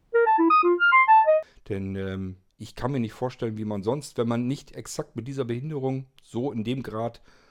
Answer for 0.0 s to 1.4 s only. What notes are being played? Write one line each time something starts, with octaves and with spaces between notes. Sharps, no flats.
A#4
A5
E4
D#6
F4
F6
C6
A5
D#5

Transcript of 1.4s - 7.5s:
Denn ähm, ich kann mir nicht vorstellen, wie man sonst, wenn man nicht exakt mit dieser Behinderung so in dem Grad